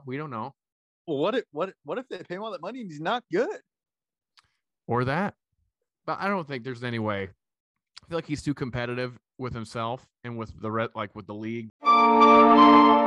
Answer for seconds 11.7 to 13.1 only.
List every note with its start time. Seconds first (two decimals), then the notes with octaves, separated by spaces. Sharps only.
11.85 A#3 D4 A4 D6
12.21 D6
12.56 C6